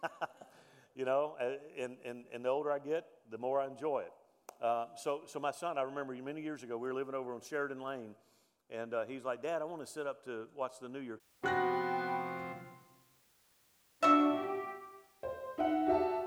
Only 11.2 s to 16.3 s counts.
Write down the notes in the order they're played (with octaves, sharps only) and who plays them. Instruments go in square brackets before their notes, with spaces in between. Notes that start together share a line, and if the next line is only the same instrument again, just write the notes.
[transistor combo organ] C3 F3 C5 [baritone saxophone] B3 [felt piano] F#4 F#6 A#6 [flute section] G5
[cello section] D4 [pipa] F#4 E5
[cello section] G4
[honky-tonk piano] C5
D#4 E5 F#5
F#4 G4 E5 A5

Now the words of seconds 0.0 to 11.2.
you know, and, and, and the older I get, the more I enjoy it. Uh, so, so my son, I remember many years ago, we were living over on Sheridan Lane, and uh, he's like, Dad, I want to sit up to watch the new year